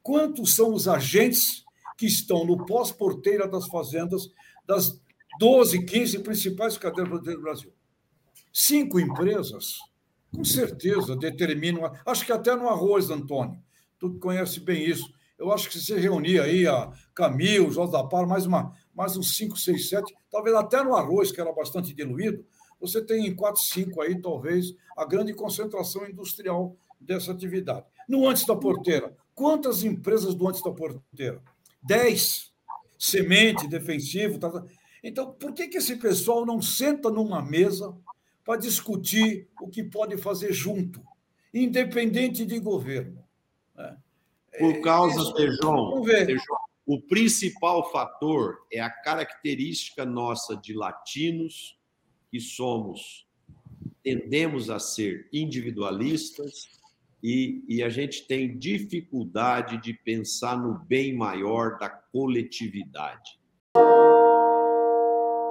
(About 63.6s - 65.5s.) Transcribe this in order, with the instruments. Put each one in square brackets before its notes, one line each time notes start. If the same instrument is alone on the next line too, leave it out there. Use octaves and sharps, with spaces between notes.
[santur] A#3 D#4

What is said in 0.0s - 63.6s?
quantos são os agentes que estão no pós-porteira das fazendas das 12, 15 principais cadeias produtivas do Brasil. Cinco empresas, com certeza, determinam. Acho que até no arroz, Antônio. Tu conhece bem isso. Eu acho que se você reunir aí a Camil, Jorge da Par, mais, uma, mais uns 5, 6, 7, talvez até no arroz, que era bastante diluído, você tem em 4, 5 aí, talvez, a grande concentração industrial dessa atividade. No antes da porteira, Quantas empresas do antes da porteira? Dez. Semente, defensivo. Tá. Então, por que, que esse pessoal não senta numa mesa para discutir o que pode fazer junto, independente de governo? Né? Por causa, Isso, Tejão, o principal fator é a característica nossa de latinos, que somos, tendemos a ser individualistas, e, e a gente tem dificuldade de pensar no bem maior da coletividade.